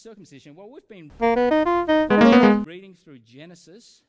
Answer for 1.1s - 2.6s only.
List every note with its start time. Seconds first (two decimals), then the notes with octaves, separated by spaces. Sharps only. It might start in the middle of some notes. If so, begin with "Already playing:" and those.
1.22 A#3
1.36 B3
1.51 D#4
1.66 F4
1.88 D#4
2.10 G#3 B3
2.17 D#4
2.21 A#3 C#4
2.32 B3
2.39 G#3 A#3